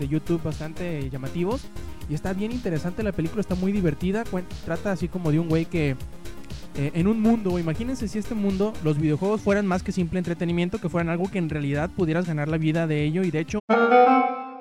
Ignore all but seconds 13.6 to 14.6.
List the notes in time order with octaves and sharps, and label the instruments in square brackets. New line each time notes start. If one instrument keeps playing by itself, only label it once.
[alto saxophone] A3
A#3
B3
C4